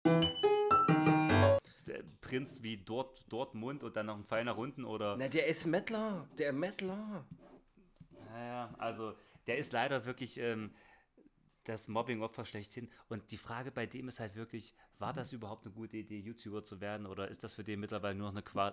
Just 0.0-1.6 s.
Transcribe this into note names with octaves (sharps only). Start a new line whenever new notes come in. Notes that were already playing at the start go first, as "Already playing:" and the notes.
E3
F#7
G#4
E6
D#3
D#3
G1
C#5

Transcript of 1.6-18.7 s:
äh, Prints wie Dort, Dortmund und dann noch ein Pfeil nach unten oder. Na, der ist Mettler. Der Mettler. Naja, also der ist leider wirklich ähm, das Mobbing-Opfer schlechthin. Und die Frage bei dem ist halt wirklich, war das überhaupt eine gute Idee, YouTuber zu werden oder ist das für den mittlerweile nur noch eine Qual?